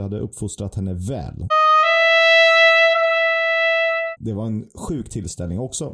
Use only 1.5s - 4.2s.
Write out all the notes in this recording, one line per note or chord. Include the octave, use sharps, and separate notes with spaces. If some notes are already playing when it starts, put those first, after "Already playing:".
Already playing: D#5
E5
E5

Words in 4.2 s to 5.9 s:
Det var en sjuk tillställning. Också